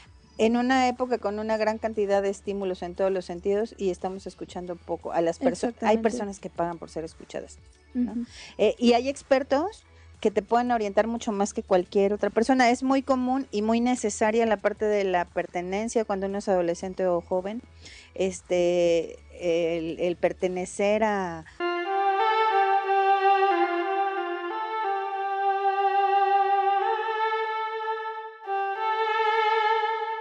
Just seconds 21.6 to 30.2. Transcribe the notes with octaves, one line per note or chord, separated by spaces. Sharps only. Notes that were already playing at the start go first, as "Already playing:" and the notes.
Already playing: F4
G4
A4
G4
G4
F4
G4
F4
A4
G4
G4
A4
A4
G4
A4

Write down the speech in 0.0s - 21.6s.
en una época con una gran cantidad de estímulos en todos los sentidos y estamos escuchando poco a las personas. Hay personas que pagan por ser escuchadas. Eh, y hay expertos que te pueden orientar mucho más que cualquier otra persona. Es muy común y muy necesaria la parte de la pertenencia cuando uno es adolescente o joven. Este, el, el pertenecer a,